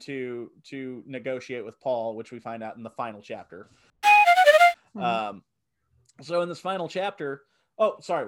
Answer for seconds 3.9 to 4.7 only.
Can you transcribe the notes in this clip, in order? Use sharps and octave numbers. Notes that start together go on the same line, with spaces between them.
G#5
F5
F#5
D5
D#5
F5